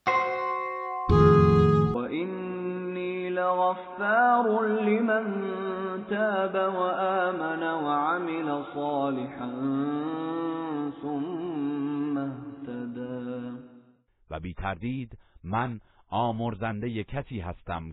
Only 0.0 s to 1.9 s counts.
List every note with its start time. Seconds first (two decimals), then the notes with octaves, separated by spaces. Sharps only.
0.07 F#4 C5
1.09 F#1 F2 A2 D#3 G#4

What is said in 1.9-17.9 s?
اینی لغفار لمن تاب و آمن و عمل صالحا ثم اهتدا و بی تردید من آمرزنده کسی هستم